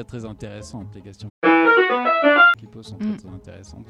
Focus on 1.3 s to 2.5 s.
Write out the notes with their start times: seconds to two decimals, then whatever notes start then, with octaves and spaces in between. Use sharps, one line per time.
1.43 E3
1.64 A#4
1.76 F#4
1.89 B3
2.05 E5
2.22 D4
2.36 F5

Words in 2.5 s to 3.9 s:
qu'ils posent sont très Mm. très intéressantes.